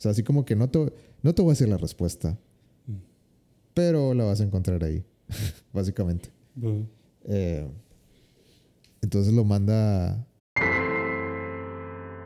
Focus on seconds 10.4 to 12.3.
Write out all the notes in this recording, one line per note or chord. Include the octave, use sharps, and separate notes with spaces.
C7
F#2 E3 A3 C4 B6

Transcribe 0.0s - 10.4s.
sea, así como que no te, no te voy a decir la respuesta, Mm. pero la vas a encontrar ahí, básicamente. Eh, entonces lo manda,